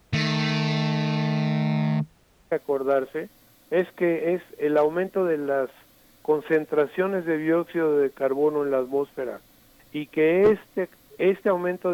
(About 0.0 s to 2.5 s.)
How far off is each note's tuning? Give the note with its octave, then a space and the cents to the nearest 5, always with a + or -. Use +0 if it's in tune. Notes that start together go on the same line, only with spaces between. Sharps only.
D#3 -20 A3 +0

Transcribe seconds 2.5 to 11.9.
acordarse es que es el aumento de las concentraciones de dióxido de carbono en la atmósfera y que este, este aumento